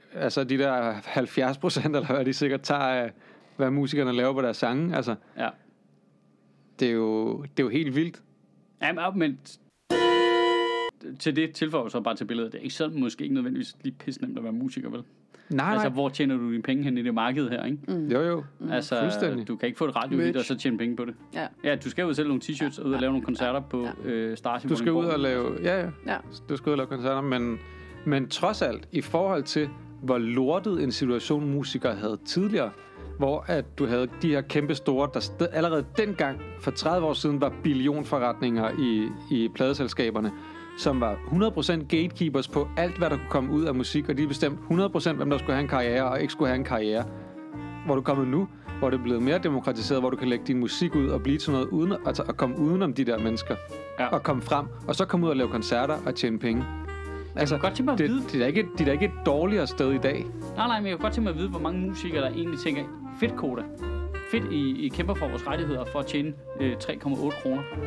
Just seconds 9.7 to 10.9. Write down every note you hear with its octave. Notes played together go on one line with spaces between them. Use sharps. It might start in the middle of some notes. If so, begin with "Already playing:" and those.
F4 A#4 B4 B5